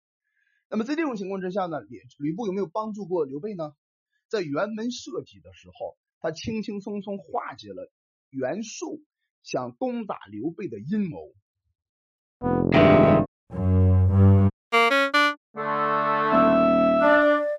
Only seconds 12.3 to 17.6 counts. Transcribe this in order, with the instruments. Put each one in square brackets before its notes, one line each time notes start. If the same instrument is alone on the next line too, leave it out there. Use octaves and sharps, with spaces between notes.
[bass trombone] F1 [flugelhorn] B3
[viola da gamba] G2 [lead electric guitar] D#3 G#3 [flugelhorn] E5
[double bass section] F#2
G2
[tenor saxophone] A#3
C#4
D4
[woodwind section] D3 A3
[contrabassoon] D#1 [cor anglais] E5
[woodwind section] D4 [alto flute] D5